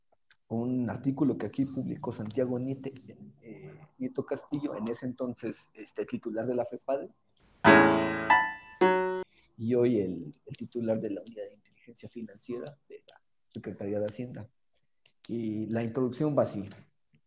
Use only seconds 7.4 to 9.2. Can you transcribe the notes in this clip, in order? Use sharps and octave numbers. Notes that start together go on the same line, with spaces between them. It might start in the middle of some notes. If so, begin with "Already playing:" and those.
E2 A2 G#3 C#4
A5 B5
F#3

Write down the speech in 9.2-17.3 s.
y hoy el, el titular de la Unidad de Financiera de la Secretaría de Hacienda. Y la introducción va así,